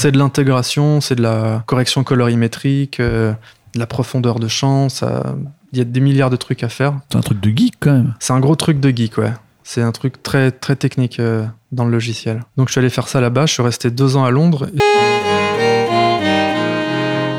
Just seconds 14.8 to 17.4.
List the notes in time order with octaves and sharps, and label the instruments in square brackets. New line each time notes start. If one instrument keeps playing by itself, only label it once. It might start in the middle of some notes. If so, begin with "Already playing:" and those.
Already playing: [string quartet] G#4
A#2 G#3
G2 D#3 G#3 G#4
A#2 G3 A#4
A#2 G#3 F4
G2 D#3 G3 D#4
A#2 F3 G#3 D#4
C3 F3 G#3